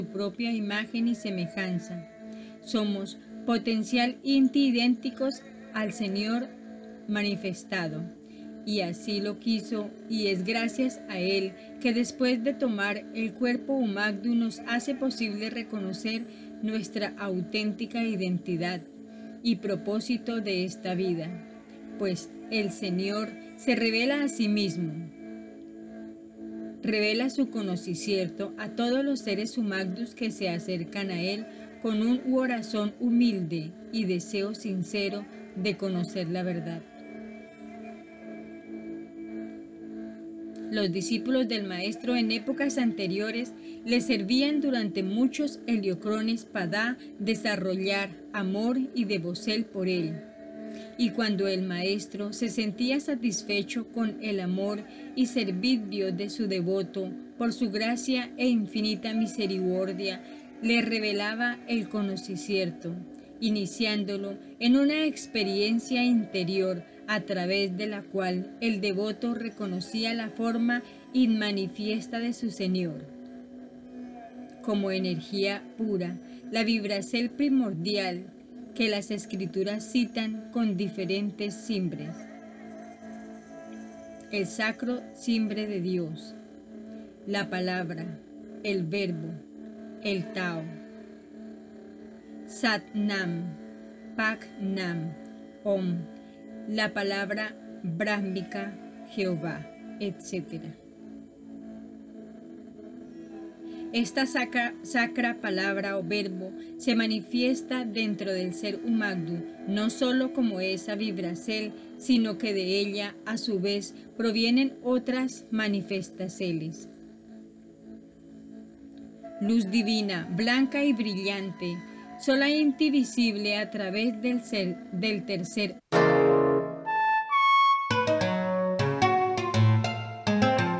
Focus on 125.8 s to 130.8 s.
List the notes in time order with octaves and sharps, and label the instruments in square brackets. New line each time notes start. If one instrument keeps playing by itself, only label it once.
[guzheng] E2 C#3 G#3 A#3 C5 D5
[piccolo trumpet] A5
C#6
[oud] B4
D#4
F#3
C#3
F#4
F4
A2
F5
G#3
C4
F3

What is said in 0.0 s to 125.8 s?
propia imagen y semejanza. Somos potencial idénticos al Señor manifestado y así lo quiso, y es gracias a Él que después de tomar el cuerpo humano nos hace posible reconocer nuestra auténtica identidad y propósito de esta vida, pues el Señor se revela a sí mismo. Revela su conocimiento a todos los seres humanos que se acercan a Él con un corazón humilde y deseo sincero de conocer la verdad. Los discípulos del Maestro en épocas anteriores le servían durante muchos heliocrones para desarrollar amor y devoción por él. Y cuando el Maestro se sentía satisfecho con el amor y servicio de su devoto, por su gracia e infinita misericordia, le revelaba el conocimiento, iniciándolo en una experiencia interior a través de la cual el devoto reconocía la forma inmanifiesta de su Señor. Como energía pura, la vibración primordial que las escrituras citan con diferentes simbres. El sacro simbre de Dios, la palabra, el verbo, el Tao. Sat Nam, Om la palabra brahmica, Jehová, etc. Esta sacra, sacra, palabra o verbo se manifiesta dentro del ser humagdu, no solo como esa vibracel, sino que de ella a su vez provienen otras manifestaciones. Luz divina, blanca y brillante, solamente visible a través del, ser, del tercer